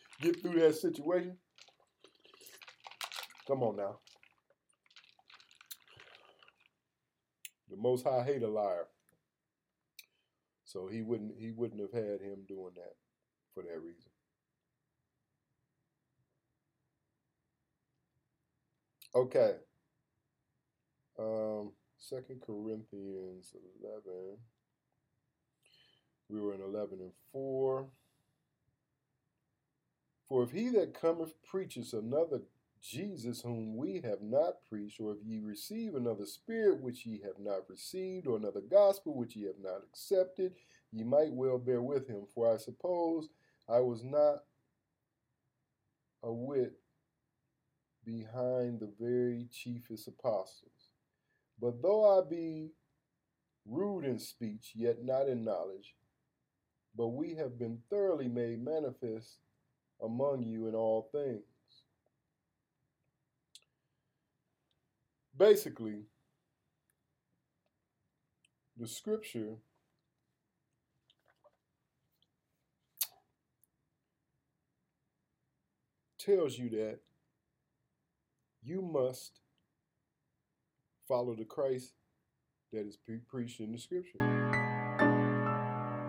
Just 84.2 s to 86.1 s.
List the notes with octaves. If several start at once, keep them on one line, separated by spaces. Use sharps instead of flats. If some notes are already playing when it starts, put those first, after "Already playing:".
Already playing: B2 G#3 D4 G#6
B6
B2 G#3 D4 A6
E6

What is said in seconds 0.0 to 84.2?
get through that situation. Come on now. The Most High hate a liar. So he wouldn't he wouldn't have had him doing that for that reason. Okay. Um, Second Corinthians eleven. We were in eleven and four. For if he that cometh preaches another Jesus, whom we have not preached, or if ye receive another spirit which ye have not received, or another gospel which ye have not accepted, ye might well bear with him. For I suppose I was not a whit behind the very chiefest apostles. But though I be rude in speech, yet not in knowledge, but we have been thoroughly made manifest among you in all things. basically, the scripture tells you that you must follow the Christ that is pre- preached in the scripture.